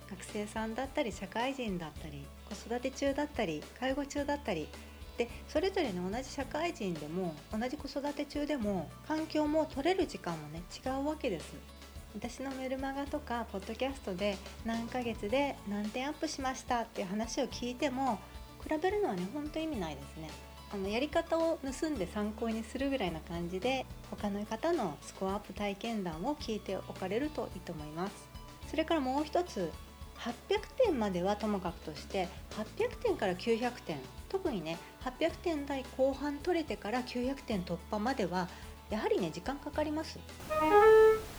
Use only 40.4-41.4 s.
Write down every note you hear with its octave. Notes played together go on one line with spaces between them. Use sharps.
D#5
D#4
G#4
A4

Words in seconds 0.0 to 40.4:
学生さんだったり社会人だったり子育て中だったり介護中だったり。でそれぞれの同じ社会人でも同じ子育て中でも環境も取れる時間もね違うわけです。私のメルマガとかポッドキャストで何ヶ月で何点アップしましたっていう話を聞いても比べるのはねほんと意味ないですね。あのやり方を盗んで参考にするぐらいな感じで他の方のスコアアップ体験談を聞いておかれるといいと思います。それからもう一つ 800点まではともかくとして800点から900点 特にね800点台後半取れてから900点突破までは やはりね時間かかります。